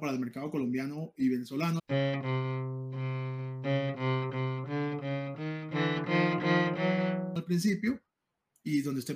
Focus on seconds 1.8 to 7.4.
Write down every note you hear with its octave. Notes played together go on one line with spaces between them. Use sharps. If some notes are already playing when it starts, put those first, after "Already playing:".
C#3
C3
C3
C#3
C3
C3
D3
C#3
D#3
D3 E3
D#3 F3
D#3 F3
E3 F#3